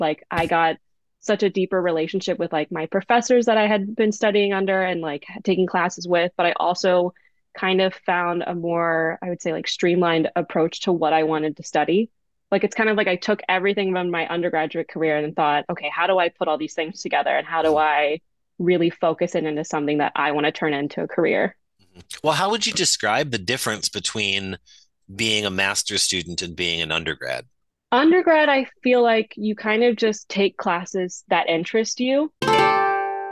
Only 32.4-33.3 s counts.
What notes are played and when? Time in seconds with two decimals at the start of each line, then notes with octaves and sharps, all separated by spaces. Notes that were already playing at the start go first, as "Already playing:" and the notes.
32.42 C5
32.47 A4
32.53 D5
32.58 G4